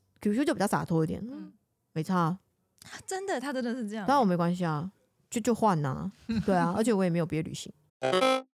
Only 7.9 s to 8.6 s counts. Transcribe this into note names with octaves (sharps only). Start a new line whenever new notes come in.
C3
F#3
C4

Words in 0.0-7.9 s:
，QQ 就比较洒脱一点，嗯，没差啊，真的，他真的是这样。但我没关系啊，就就换呐，对啊，而且我也没有别的旅行，